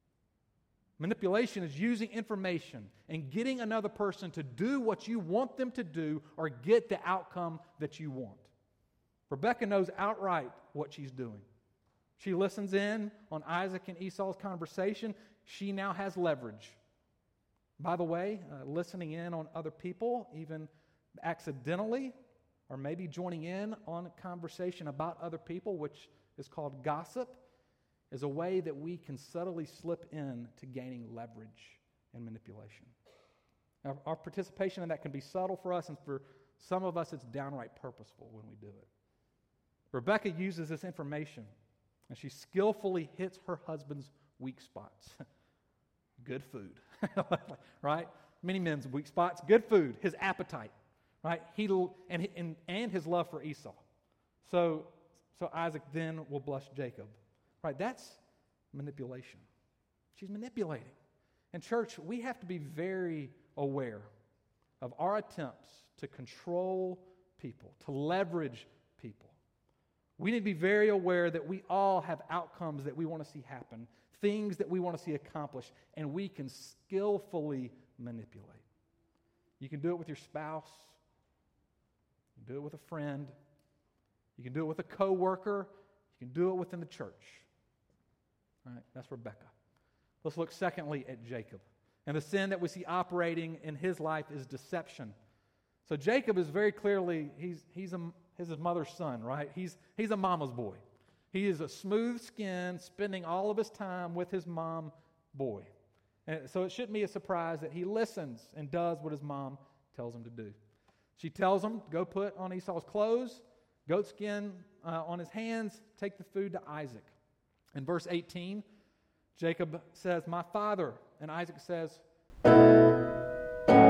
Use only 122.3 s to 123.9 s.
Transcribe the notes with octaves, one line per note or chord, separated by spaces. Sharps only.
B2 A3 E4 B4 D#5
A2 F#3 C#4 B4 D#5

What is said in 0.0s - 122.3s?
Manipulation is using information and getting another person to do what you want them to do or get the outcome that you want. Rebecca knows outright what she's doing. She listens in on Isaac and Esau's conversation. She now has leverage. By the way, uh, listening in on other people, even accidentally, or maybe joining in on a conversation about other people, which is called gossip, is a way that we can subtly slip in to gaining leverage and manipulation. Our participation in that can be subtle for us, and for some of us, it's downright purposeful when we do it. Rebecca uses this information and she skillfully hits her husband's weak spots. good food, right? Many men's weak spots, good food, his appetite, right? He, and, and, and his love for Esau. So, so Isaac then will bless Jacob, right? That's, manipulation. She's manipulating. And, church, we have to be very aware of our attempts to control people, to leverage people. We need to be very aware that we all have outcomes that we want to see happen, things that we want to see accomplished, and we can skillfully manipulate. You can do it with your spouse, you can do it with a friend, you can do it with a coworker, you can do it within the church. All right, that's Rebecca. Let's look secondly at Jacob. And the sin that we see operating in his life is deception. So Jacob is very clearly, he's, he's, a, he's his mother's son, right? He's, he's a mama's boy. He is a smooth skin, spending all of his time with his mom boy. And so it shouldn't be a surprise that he listens and does what his mom tells him to do. She tells him go put on Esau's clothes, goat skin uh, on his hands, take the food to Isaac. In verse 18, Jacob says, My father. And Isaac says,